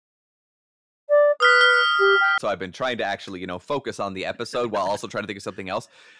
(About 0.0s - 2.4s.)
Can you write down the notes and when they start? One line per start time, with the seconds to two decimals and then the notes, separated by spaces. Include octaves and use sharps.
1.09 D5
1.40 B4 D#6 F6 B6
1.61 F6
1.99 G4
2.21 G5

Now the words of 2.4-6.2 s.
So I've been trying to actually, you know, focus on the episode while also trying to think of something else.